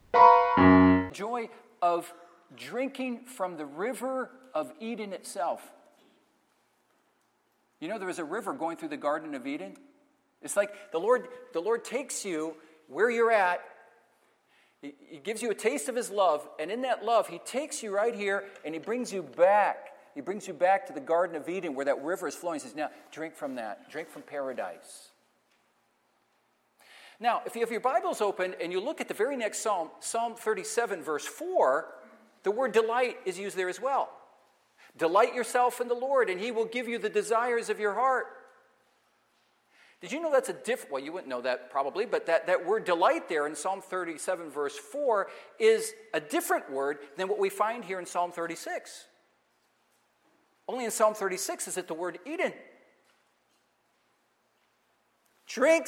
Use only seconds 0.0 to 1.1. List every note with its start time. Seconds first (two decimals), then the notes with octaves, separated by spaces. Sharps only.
0.14 B4 F5 A#5 B5 C#6
0.57 F#2 G#5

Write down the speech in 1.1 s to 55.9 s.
joy of drinking from the river of Eden itself. You know, there is a river going through the Garden of Eden. It's like the Lord, the Lord takes you where you're at. He, he gives you a taste of His love, and in that love, He takes you right here and He brings you back. He brings you back to the Garden of Eden where that river is flowing. He says, Now, drink from that. Drink from paradise. Now, if you have your Bibles open and you look at the very next psalm, Psalm 37, verse 4, the word delight is used there as well. Delight yourself in the Lord, and he will give you the desires of your heart. Did you know that's a different, well, you wouldn't know that probably, but that, that word delight there in Psalm 37, verse 4, is a different word than what we find here in Psalm 36. Only in Psalm 36 is it the word Eden. Drink,